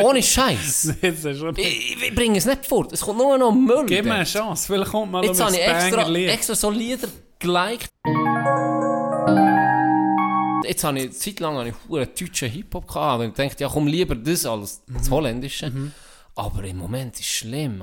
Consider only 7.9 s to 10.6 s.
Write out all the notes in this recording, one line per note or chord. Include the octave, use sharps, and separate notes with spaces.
C3 D#3 A#3 D#4 A#5
C#6
G#5
F5
C#5
C5
C5
D#5
C3 G3 C4 D#4 F5
G5
G#5
A#5
C#6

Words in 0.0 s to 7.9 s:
Ohne Scheiß. ich, ich bringe es nicht fort. Es kommt nur noch Müll. Gib mir eine Chance, vielleicht kommt mal Jetzt habe ich extra, extra so Lieder geliked.